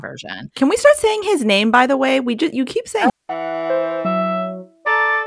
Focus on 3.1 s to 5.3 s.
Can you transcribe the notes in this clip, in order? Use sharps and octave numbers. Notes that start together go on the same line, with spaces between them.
E3 F#5
C5
F#3 E5
A4 D5 A#5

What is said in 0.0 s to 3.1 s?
version. Can we start saying his name, by the way? We just, you keep saying Oh.